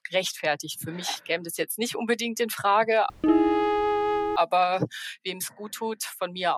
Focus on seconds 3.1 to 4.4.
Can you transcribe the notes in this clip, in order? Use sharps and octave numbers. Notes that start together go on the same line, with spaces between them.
D#4
E4 G#4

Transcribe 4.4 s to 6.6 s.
aber wem es gut tut, von mir